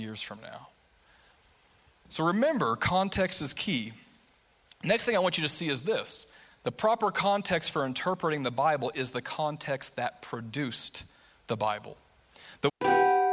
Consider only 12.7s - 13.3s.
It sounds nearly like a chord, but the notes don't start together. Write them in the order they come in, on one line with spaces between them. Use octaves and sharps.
B4 G4 F#5